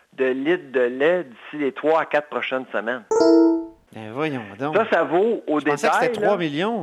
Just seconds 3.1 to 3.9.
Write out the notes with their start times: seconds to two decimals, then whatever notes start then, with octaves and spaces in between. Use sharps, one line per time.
3.11 A4
3.16 A#4
3.20 E4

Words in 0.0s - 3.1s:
de litres de lait d'ici les 3 à 4 prochaines semaines.